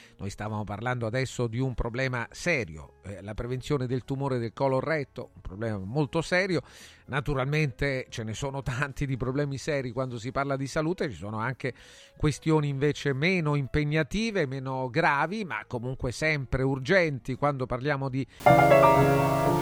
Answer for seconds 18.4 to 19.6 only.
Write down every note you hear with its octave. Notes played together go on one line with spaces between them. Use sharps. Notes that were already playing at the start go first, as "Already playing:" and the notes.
C#2 C#3 E3 D5 F5
D5 F5
C#5 E5
A#5 D6
C#2 C#3 E3
D3 F3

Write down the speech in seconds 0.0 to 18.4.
Noi stavamo parlando adesso di un problema serio, eh, la prevenzione del tumore del colon retto, un problema molto serio. Naturalmente ce ne sono tanti di problemi seri quando si parla di salute, ci sono anche questioni invece meno impegnative, meno gravi, ma comunque sempre urgenti quando parliamo di